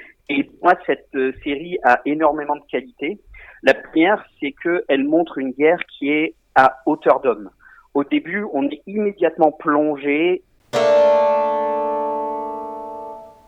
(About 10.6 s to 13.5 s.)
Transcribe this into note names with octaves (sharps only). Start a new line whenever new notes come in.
A3 A#3 D4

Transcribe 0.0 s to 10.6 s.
Et moi, cette euh, série a énormément de qualités. La première, c'est qu'elle montre une guerre qui est à hauteur d'homme. Au début, on est immédiatement plongé